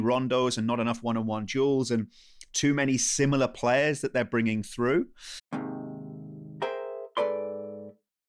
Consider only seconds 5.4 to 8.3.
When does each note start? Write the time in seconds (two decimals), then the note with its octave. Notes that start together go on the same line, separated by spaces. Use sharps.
5.53 D#2 G#2 C3 D#3
6.62 G#4 A#4 C5 E5 G5 A#5
7.17 G#2 A4 B4 D5 C6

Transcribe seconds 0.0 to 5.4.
rondos and not enough one-on-one duels and too many similar players that they're bringing through.